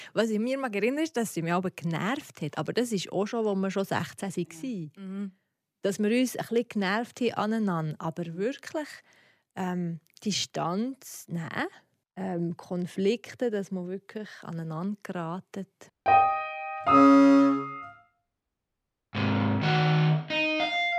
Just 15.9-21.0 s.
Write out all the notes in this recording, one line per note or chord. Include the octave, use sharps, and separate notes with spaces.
D#5 G5
C#3 F5 D#6 E6
G#2 C3
D#3 F#4
D#4
F5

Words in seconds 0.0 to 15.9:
Was ich mir mal erinnere, ist, dass sie mich aber genervt hat. Aber das ist auch schon, als wir schon 16 waren. Dass wir uns ein bisschen genervt haben aneinander. Aber wirklich ähm, Distanz nehmen, ähm, Konflikte, dass man wirklich aneinander geraten,